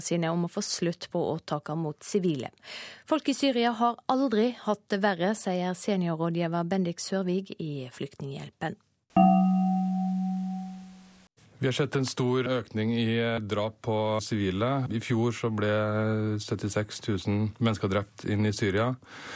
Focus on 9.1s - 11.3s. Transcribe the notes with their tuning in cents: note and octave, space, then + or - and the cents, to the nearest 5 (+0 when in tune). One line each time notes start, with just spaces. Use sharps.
F#3 +15 F#5 +35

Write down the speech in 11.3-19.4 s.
Vi har sett en stor økning i drap på sivile. I fjor ble 76 000 mennesker drept inn i Syria.